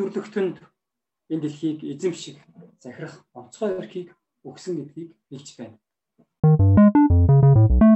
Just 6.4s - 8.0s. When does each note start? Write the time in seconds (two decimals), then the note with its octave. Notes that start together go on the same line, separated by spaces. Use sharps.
6.44 D#3
6.59 G2
6.77 G#3
6.95 D4
7.10 F2
7.29 C#3
7.43 C#3
7.56 A2
7.70 B1
7.81 A3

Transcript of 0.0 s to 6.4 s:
төрлөختөнд энэ дэлхийг эзэмших, захирах онцгой эрхийг өгсөн гэдгийг хэлж байна.